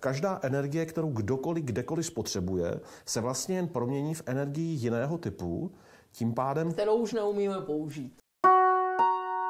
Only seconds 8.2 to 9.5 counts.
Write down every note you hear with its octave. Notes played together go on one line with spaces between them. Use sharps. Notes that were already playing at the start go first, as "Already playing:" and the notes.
F#4
A#5